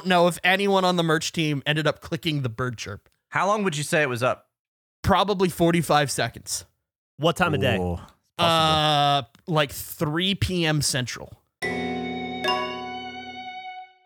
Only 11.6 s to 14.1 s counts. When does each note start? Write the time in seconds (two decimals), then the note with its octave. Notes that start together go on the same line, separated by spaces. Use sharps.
11.62 A#1 F2 B2 F#5 B6
12.44 F#4 D#5 B5